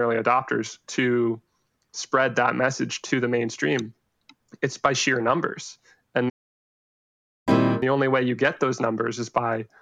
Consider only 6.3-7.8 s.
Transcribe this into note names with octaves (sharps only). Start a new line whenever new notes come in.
A#2 D#3 G3 C4 E4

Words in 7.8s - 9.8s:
the only way you get those numbers is by